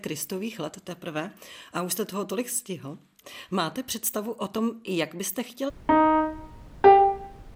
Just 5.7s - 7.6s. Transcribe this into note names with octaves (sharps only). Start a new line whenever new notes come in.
D#4
G4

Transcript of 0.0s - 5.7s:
kristových let teprve a už jste toho tolik stihl. Máte představu o tom, jak byste chtěl